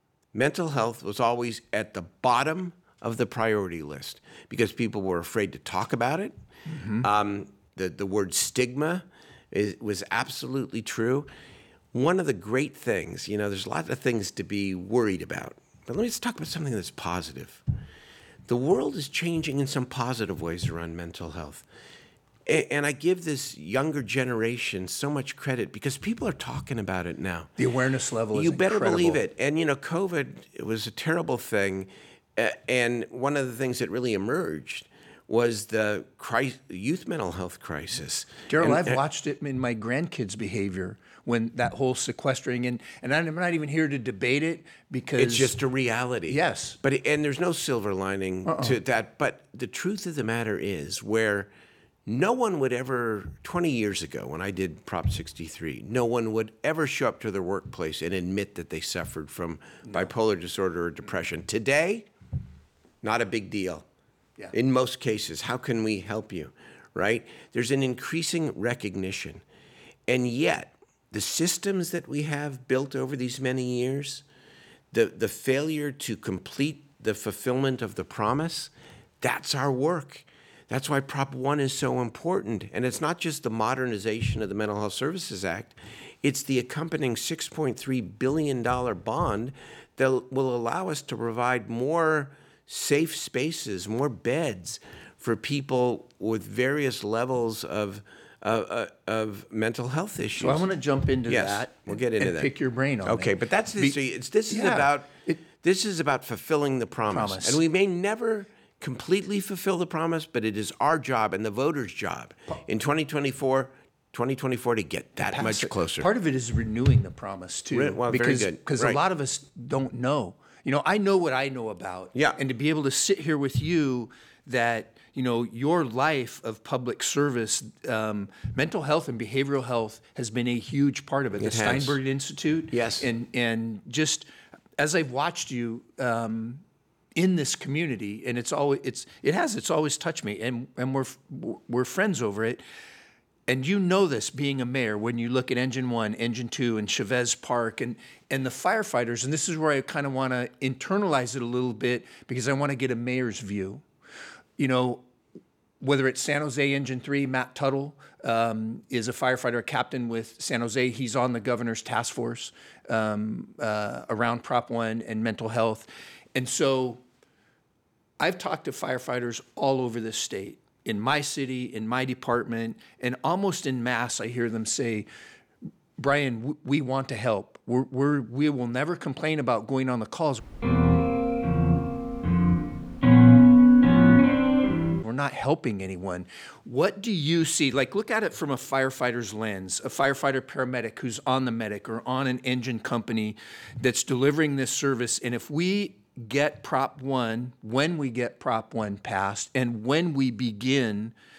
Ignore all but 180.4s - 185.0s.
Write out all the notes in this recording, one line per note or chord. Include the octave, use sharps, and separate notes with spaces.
E2 B2 G3 A#3 C4
E2 C#3 F3
F2 D3 F3
A#2 F3 B3 C#4
A2 F3 B3 C#4
C#4
C4 D4
G2 E3 G3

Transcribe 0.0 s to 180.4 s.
mental health was always at the bottom of the priority list because people were afraid to talk about it. Mm-hmm. Um, the, the word stigma is, was absolutely true. One of the great things, you know, there's a lot of things to be worried about, but let me just talk about something that's positive. The world is changing in some positive ways around mental health. And I give this younger generation so much credit because people are talking about it now. The awareness level You better incredible. believe it. And, you know, COVID it was a terrible thing. And one of the things that really emerged was the youth mental health crisis. Darrell, I've watched it in my grandkids' behavior when that whole sequestering and and I'm not even here to debate it because it's just a reality. Yes, but and there's no silver lining uh-uh. to that. But the truth of the matter is, where no one would ever 20 years ago when I did Prop 63, no one would ever show up to their workplace and admit that they suffered from bipolar disorder or depression. Today, not a big deal. Yeah. In most cases, how can we help you? Right? There's an increasing recognition. And yet, the systems that we have built over these many years, the, the failure to complete the fulfillment of the promise, that's our work. That's why Prop 1 is so important. And it's not just the modernization of the Mental Health Services Act, it's the accompanying $6.3 billion bond that will allow us to provide more safe spaces, more beds for people with various levels of. Uh, of mental health issues. So I want to jump into yes, that. We'll get into and that. Pick your brain on okay, but that's Be, see, it's, this is yeah, about it, this is about fulfilling the promise. promise, and we may never completely fulfill the promise, but it is our job and the voters' job in 2024 2024 to get that much closer. Part of it is renewing the promise too, well, because because right. a lot of us don't know. You know, I know what I know about. Yeah. And to be able to sit here with you, that you know your life of public service, um, mental health and behavioral health has been a huge part of it. it the has. Steinberg Institute. Yes. And and just as I've watched you. Um, in this community, and it's always it's it has it's always touched me, and and we're we're friends over it. And you know this being a mayor when you look at Engine One, Engine Two, and Chavez Park, and and the firefighters. And this is where I kind of want to internalize it a little bit because I want to get a mayor's view. You know, whether it's San Jose Engine 3, Matt Tuttle um, is a firefighter, a captain with San Jose. He's on the governor's task force um, uh, around Prop 1 and mental health. And so I've talked to firefighters all over this state, in my city, in my department, and almost in mass, I hear them say, Brian, we want to help. We're, we're, we will never complain about going on the calls.